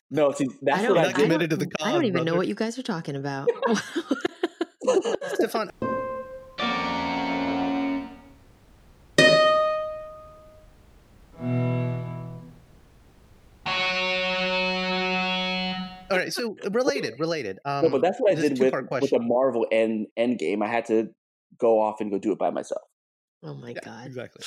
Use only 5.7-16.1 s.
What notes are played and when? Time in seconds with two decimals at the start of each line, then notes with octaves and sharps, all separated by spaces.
5.82 C5
6.60 F2 A#3 C#4 A#4 D5 F#5
9.18 D#5
11.36 B2 E3
13.66 F#3 C#5